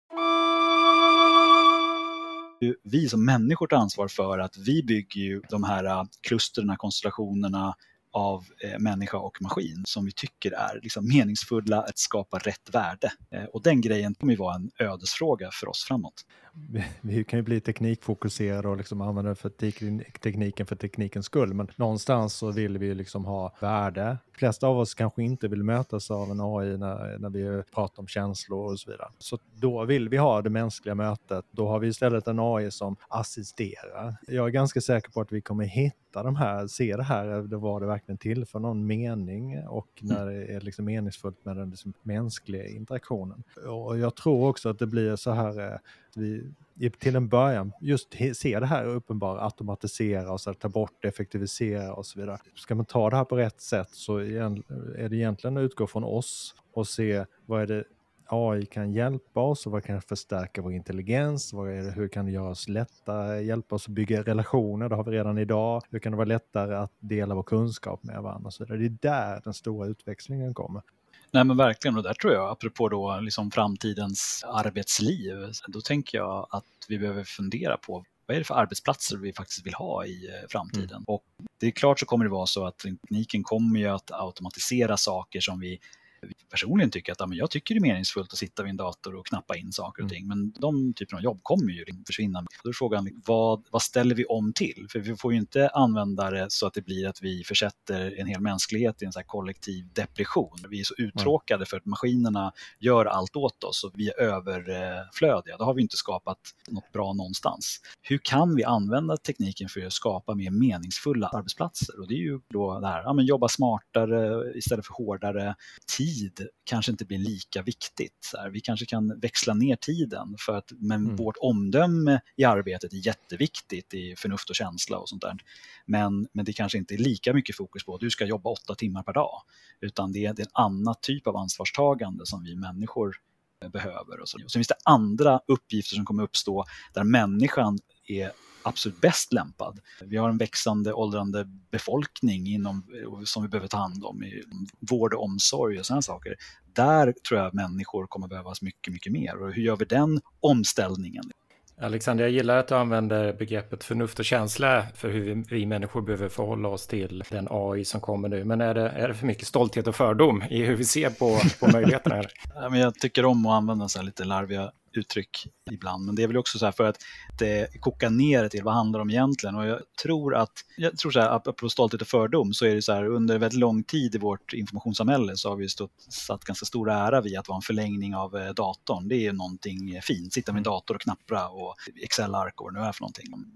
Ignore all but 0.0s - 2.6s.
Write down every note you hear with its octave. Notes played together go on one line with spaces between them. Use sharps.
E4 D6